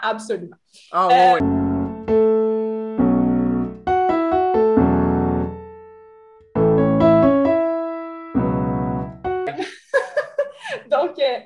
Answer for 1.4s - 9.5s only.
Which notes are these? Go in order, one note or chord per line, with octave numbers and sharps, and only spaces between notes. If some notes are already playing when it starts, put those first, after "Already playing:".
Already playing: F#1 F#2 F#3 A3 C#4 A4
A3 A4
B1 B2 F#3 C#4
F#4 F#5
E4 E5
F#4
A3 A4
E2 B2 F#3 A3 C#4
A1 A2 E3 A3 C#4 A4
C#4 C#5
E4 E5
C#4 C#5
E4 E5
C#2 B2 F#3 B3
F#4 F#5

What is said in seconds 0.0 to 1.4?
Absolument. Ah oui.